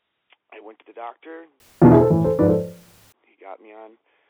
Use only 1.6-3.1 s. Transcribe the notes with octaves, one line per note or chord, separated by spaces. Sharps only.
E2 B2 D4 F4
E4 G#4
A4 C5
A2 E3
A4 C5
G#2 F3 B4 D5
A4 C5